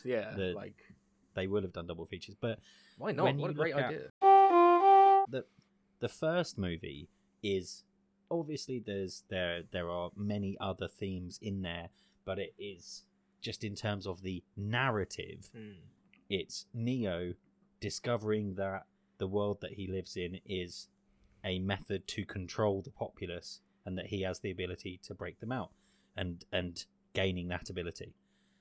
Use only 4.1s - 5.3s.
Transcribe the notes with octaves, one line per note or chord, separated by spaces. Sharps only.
G4
F4
G4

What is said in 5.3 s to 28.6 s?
The the first movie is obviously there's there there are many other themes in there, but it is just in terms of the narrative. Hmm. It's Neo discovering that the world that he lives in is a method to control the populace, and that he has the ability to break them out, and and gaining that ability.